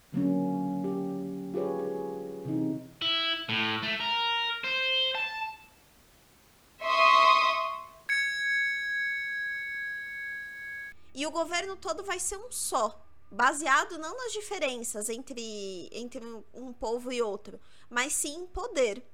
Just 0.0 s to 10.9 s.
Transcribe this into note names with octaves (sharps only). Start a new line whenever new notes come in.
D3 F#3 A#3 C#4
G4
F4 G4 G#4 B4 C#5
G#4
C3 E3 D#4
E4
A2
A3
A#4
C5
A5
E5 C6 C#6 D#6
G#6 C#7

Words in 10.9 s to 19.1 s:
e o governo todo vai ser um só, baseado não nas diferenças entre, entre um povo e outro, mas sim em poder.